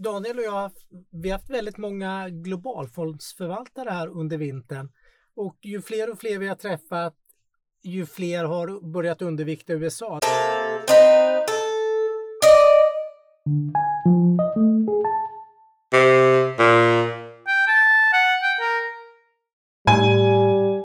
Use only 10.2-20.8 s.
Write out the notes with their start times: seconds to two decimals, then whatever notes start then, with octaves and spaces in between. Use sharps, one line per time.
10.22 C3 A#3 A4
10.88 C4 D#4 B4
11.48 A4
12.42 D5 D#5
13.46 D3
13.75 G#5
14.06 F3
14.39 D#5
14.56 A3
14.88 G#4
15.05 A5
15.93 C3
16.59 A#2
17.47 G5
17.68 A5
18.13 F#5
18.43 G5
18.60 A#4
19.87 A2 G3 G#5